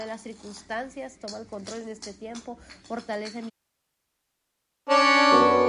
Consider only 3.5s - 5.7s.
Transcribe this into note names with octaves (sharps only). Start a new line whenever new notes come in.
C#4 D4
F#2 B3 C#5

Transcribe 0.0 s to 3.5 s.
de las circunstancias. Toma el control en este tiempo. Fortalece